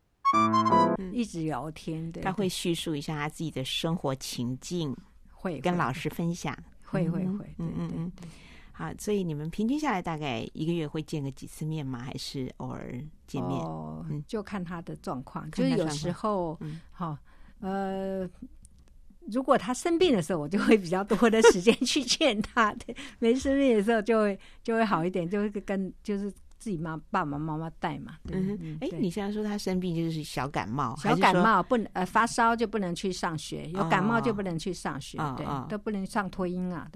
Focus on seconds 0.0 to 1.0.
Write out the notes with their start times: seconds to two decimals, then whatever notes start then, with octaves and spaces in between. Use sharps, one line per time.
0.25 C#6
0.33 A2 D6
0.52 C6
0.65 C6
0.70 F3 G#3 B3 E4 B5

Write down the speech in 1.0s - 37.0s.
一直聊天。对，他会叙述一下他自己的生活情境，会跟老师分享。会会会，嗯嗯嗯。好，所以你们平均下来大概一个月会见个几次面吗？还是偶尔见面？哦，就看他的状况，就是有时候，好，呃。如果他生病的时候，我就会比较多的时间去见他； 对，没生病的时候，就会就会好一点，就会跟就是自己妈爸爸妈妈带嘛。嗯，哎，你现在说他生病就是小感冒，小感冒不能呃发烧就不能去上学，有感冒就不能去上学，对，都不能上托婴啊。